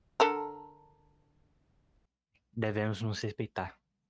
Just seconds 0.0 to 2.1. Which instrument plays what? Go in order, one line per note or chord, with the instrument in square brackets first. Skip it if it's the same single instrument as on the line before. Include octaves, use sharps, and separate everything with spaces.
[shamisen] D3 A4 A#4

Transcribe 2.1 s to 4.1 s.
Devemos nos respeitar.